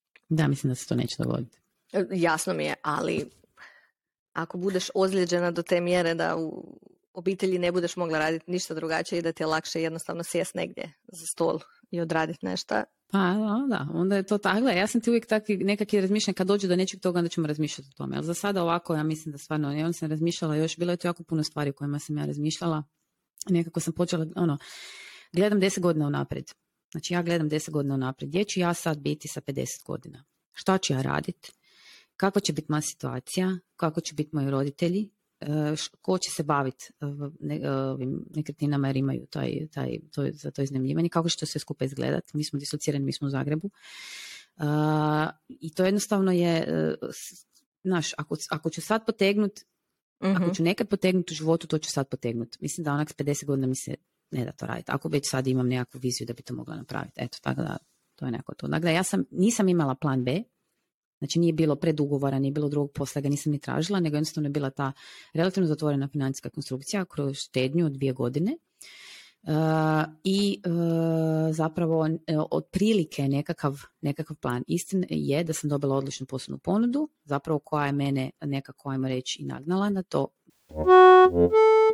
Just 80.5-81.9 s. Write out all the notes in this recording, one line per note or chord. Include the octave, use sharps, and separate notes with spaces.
D#2
F#4
F2
A4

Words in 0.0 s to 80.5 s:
Da, mislim da se to neće dogoditi. Jasno mi je, ali ako budeš ozlijeđena do te mjere da u obitelji ne budeš mogla raditi ništa drugačije i da ti je lakše jednostavno sjest negdje za stol i odraditi nešto. Pa da, da, onda je to tako. Ja sam ti uvijek takvi nekakvi razmišljam kad dođe do nečeg toga onda ćemo razmišljati o tome. Ali za sada ovako ja mislim da stvarno, ja sam razmišljala još, bilo je to jako puno stvari o kojima sam ja razmišljala. Nekako sam počela, ono, gledam deset godina unaprijed. Znači ja gledam deset godina unaprijed. Gdje ću ja sad biti sa 50 godina? Šta ću ja raditi? Kako će biti moja situacija? Kako će biti moji roditelji? E, ko će se baviti e, ovim nekretninama jer imaju taj, taj, to, za to iznajmljivanje, kako će to sve skupa izgledati. Mi smo dislocirani, mi smo u Zagrebu. I to jednostavno je, znaš, ako, ako ću sad potegnut, Ako mhm. ću nekad potegnuti u životu, to ću sad potegnuti. Mislim da onak s 50 godina mi se ne da to raditi. Ako već sad imam nekakvu viziju da bi to mogla napraviti. Eto, tako da, to je neko to. Dakle, ja sam, nisam imala plan B, Znači nije bilo predugovora, nije bilo drugog posla, ga nisam ni tražila, nego jednostavno je bila ta relativno zatvorena financijska konstrukcija kroz štednju od dvije godine. Uh, I uh, zapravo uh, otprilike nekakav, nekakav plan. Istina je da sam dobila odličnu poslovnu ponudu, zapravo koja je mene nekako, ajmo reći, i nagnala na to